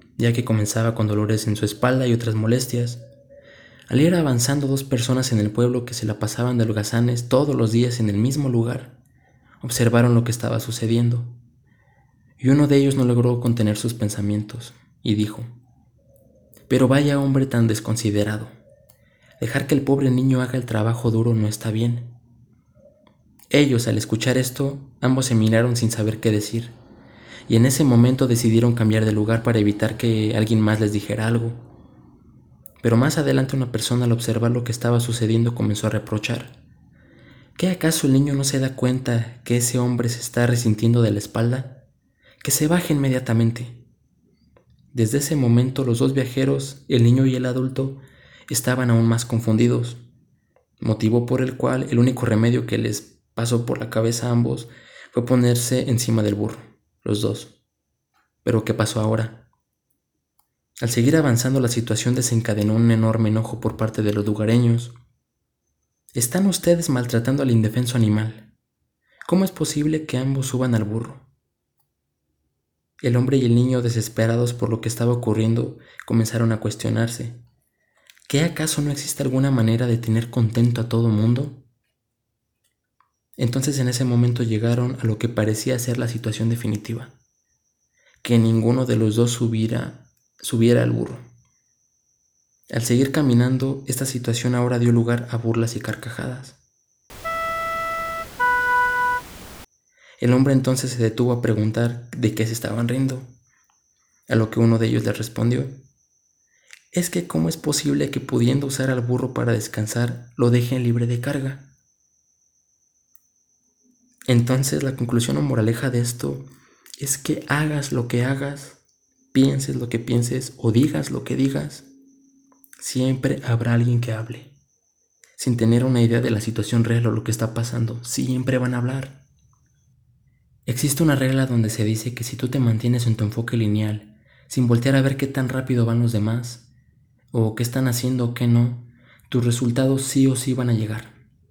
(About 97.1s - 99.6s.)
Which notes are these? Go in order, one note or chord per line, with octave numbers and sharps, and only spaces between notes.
E5
B4 B5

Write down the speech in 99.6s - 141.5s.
El hombre entonces se detuvo a preguntar de qué se estaban riendo, a lo que uno de ellos le respondió, es que cómo es posible que pudiendo usar al burro para descansar, lo dejen libre de carga. Entonces la conclusión o moraleja de esto es que hagas lo que hagas, pienses lo que pienses o digas lo que digas, Siempre habrá alguien que hable. Sin tener una idea de la situación real o lo que está pasando, siempre van a hablar. Existe una regla donde se dice que si tú te mantienes en tu enfoque lineal, sin voltear a ver qué tan rápido van los demás, o qué están haciendo o qué no, tus resultados sí o sí van a llegar,